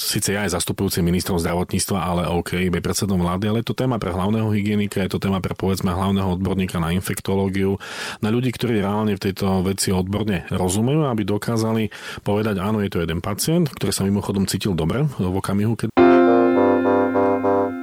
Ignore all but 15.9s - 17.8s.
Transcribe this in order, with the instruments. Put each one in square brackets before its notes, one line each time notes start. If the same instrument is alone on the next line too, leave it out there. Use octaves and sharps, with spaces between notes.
[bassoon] C3 [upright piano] C4 F4
[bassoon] A#2
G2
G2
G2
G2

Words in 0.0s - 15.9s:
síce ja aj zastupujúci ministrov zdravotníctva, ale OK, iba predsedom vlády, ale je to téma pre hlavného hygienika, je to téma pre povedzme hlavného odborníka na infektológiu, na ľudí, ktorí reálne v tejto veci odborne rozumejú, aby dokázali povedať, áno, je to jeden pacient, ktorý sa mimochodom cítil dobre v okamihu, keď